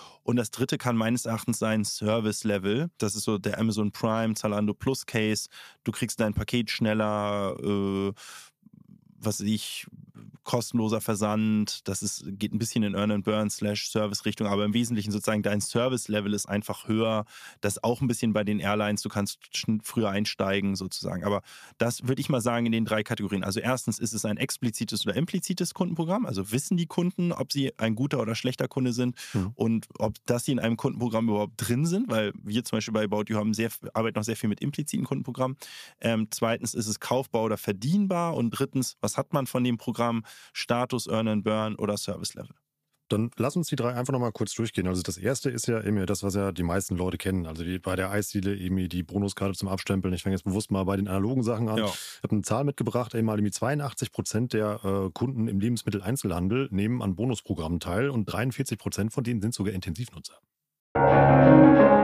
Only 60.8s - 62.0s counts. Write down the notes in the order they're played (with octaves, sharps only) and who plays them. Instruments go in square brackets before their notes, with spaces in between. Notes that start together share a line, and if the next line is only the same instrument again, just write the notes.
[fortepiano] C#2 [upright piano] A#4
[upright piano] C5
[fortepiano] C#2 [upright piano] D#5
[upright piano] F5
[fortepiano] C4 [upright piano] D#5
[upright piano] C#5
[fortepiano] D#3 [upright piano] C5
[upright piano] C#5
[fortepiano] C#4
[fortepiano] G#3 [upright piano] C5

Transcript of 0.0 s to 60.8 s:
Und das dritte kann meines Erachtens sein Service Level. Das ist so der Amazon Prime, Zalando Plus Case. Du kriegst dein Paket schneller, äh, was ich, kostenloser Versand, das ist, geht ein bisschen in Earn and Burn slash Service Richtung, aber im Wesentlichen sozusagen dein Service Level ist einfach höher. Das auch ein bisschen bei den Airlines, du kannst früher einsteigen sozusagen. Aber das würde ich mal sagen in den drei Kategorien. Also erstens ist es ein explizites oder implizites Kundenprogramm. Also wissen die Kunden, ob sie ein guter oder schlechter Kunde sind mhm. und ob das sie in einem Kundenprogramm überhaupt drin sind, weil wir zum Beispiel bei About You haben sehr, arbeiten noch sehr viel mit impliziten Kundenprogrammen. Ähm, zweitens ist es kaufbar oder verdienbar und drittens, was hat man von dem Programm? Status, Earn and Burn oder Service Level. Dann lass uns die drei einfach nochmal kurz durchgehen. Also das erste ist ja eben das, was ja die meisten Leute kennen. Also die, bei der Eisdiele eben die Bonuskarte zum Abstempeln. Ich fange jetzt bewusst mal bei den analogen Sachen an. Ja. Ich habe eine Zahl mitgebracht, eben mal 82 Prozent der äh, Kunden im Lebensmitteleinzelhandel nehmen an Bonusprogrammen teil und 43 Prozent von denen sind sogar Intensivnutzer.